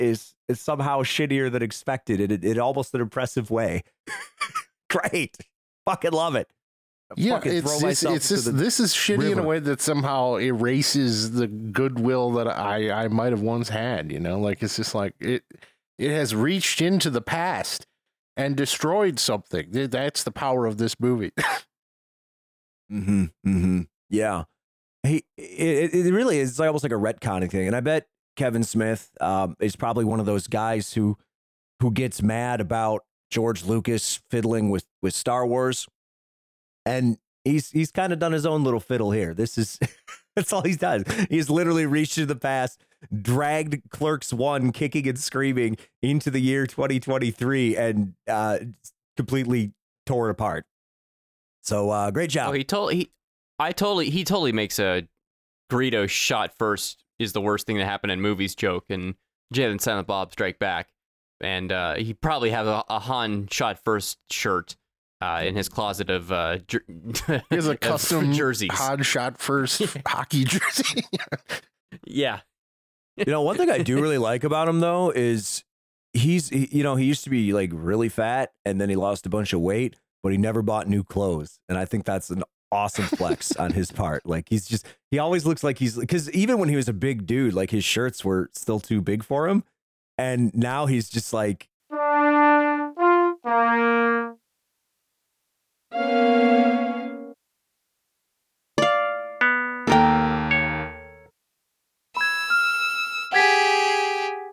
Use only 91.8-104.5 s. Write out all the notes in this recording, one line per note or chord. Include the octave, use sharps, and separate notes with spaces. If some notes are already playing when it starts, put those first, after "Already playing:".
D4
F4
A#3
A#3 B3 C#4 F5
D5 F5
B3
D#2 A#3 A4 A#4 G5
C#5
B5 E6 G#6
F6
G4 G#4 F#5 G#6 B6